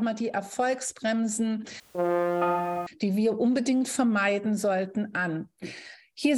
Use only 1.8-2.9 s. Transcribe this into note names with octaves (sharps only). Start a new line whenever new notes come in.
F3
F5 A5 D#6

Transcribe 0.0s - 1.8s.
mal die Erfolgsbremsen,